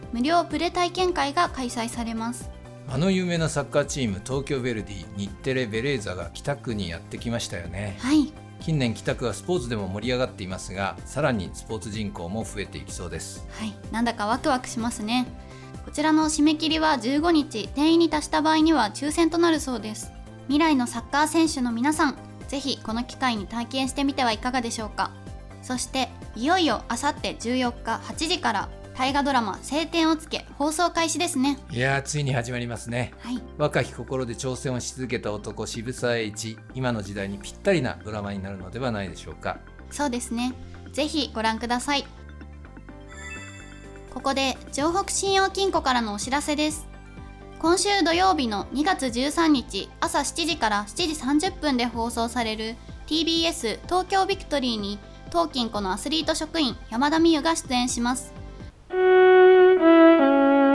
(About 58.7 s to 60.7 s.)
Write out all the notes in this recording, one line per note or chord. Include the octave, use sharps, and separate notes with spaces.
F#4
E4
C#4